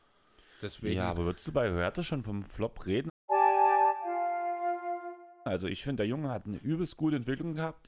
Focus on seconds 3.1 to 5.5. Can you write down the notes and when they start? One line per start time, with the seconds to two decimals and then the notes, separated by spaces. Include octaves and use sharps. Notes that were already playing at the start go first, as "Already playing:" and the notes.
3.30 G4 D5 G#5 A5
4.03 F4 F5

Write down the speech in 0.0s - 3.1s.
Deswegen, Ja, aber würdest du bei Huerta schon vom Flop reden?